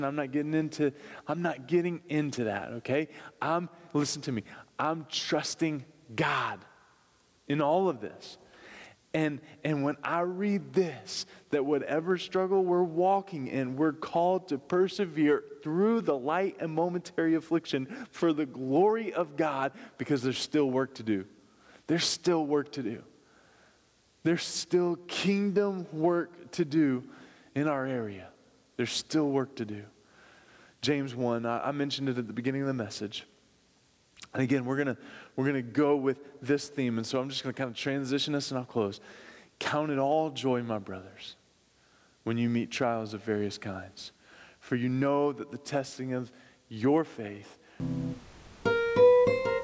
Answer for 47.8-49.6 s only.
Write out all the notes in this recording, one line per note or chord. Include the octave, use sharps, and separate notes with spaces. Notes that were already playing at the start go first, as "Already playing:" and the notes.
Already playing: E2 C3 E3
A#4
B4
C5
A#4